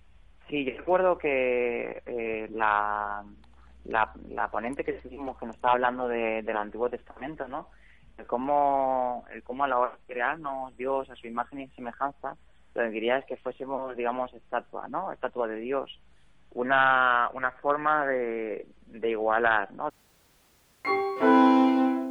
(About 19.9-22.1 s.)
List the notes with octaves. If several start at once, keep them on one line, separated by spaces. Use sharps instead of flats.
G4 C#6 C7
C4 E4 A4 B4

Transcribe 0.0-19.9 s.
Sí, yo recuerdo que eh, la, la, la, ponente que seguimos que nos estaba hablando de, del Antiguo Testamento, ¿no? El cómo, el cómo a la hora de crearnos Dios a su imagen y semejanza, lo que quería es que fuésemos, digamos, estatua, ¿no? Estatua de Dios. Una, una forma de, de igualar, ¿no?